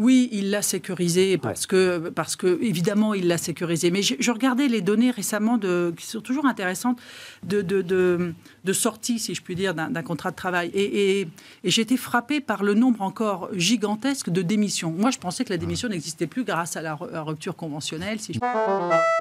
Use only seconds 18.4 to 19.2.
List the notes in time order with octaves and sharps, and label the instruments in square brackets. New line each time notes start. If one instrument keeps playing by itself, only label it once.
[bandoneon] B3
A3
G3
F3
[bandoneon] E3 [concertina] E5